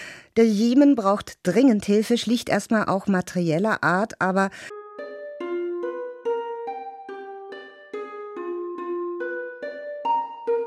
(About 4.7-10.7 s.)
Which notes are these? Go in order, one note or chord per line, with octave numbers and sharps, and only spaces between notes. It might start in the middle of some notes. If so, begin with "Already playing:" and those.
Already playing: G#4
D5
F4
B4
A#4
G5
G4
D5
G#4
F4
F4
B4
D5
A#5
A#4